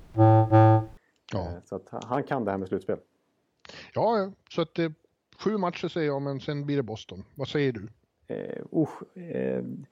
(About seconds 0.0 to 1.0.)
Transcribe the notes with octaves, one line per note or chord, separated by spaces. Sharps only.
A2
A2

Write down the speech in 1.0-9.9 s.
Ja. Eh, så att han kan det här med slutspel. Ja, så att eh, sju matcher säger jag, men sen blir det Boston. Vad säger du? Eh, uh, eh,